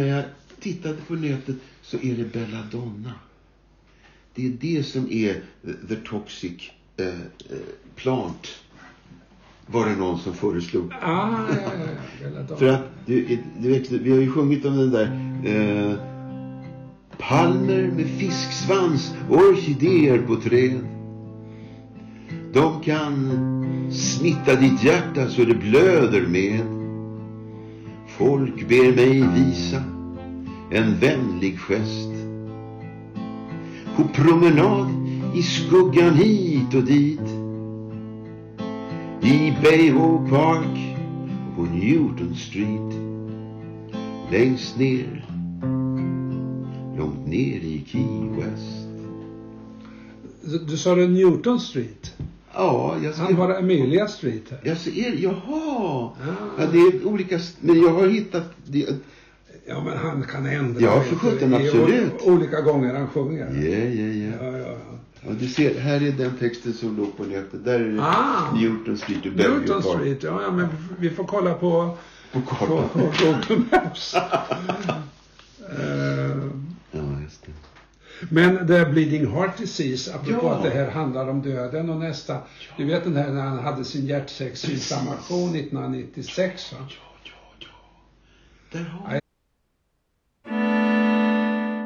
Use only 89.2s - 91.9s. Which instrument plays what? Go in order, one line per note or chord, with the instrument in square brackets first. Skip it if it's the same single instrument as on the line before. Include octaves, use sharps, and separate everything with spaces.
[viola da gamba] A3 B3 D4